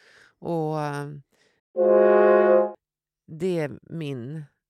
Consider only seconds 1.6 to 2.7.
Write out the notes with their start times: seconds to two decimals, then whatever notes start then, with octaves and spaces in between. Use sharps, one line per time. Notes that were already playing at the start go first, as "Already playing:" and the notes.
1.78 G#3 F4 F#4 G#4 C5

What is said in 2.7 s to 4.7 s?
det är min...